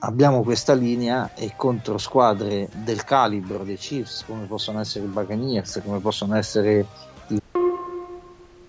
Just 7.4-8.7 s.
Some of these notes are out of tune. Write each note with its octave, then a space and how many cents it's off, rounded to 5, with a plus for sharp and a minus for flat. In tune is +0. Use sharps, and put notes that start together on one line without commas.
F4 +25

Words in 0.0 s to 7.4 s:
abbiamo questa linea e contro squadre del calibro dei Chiefs, come possono essere i Buccaneers, come possono essere i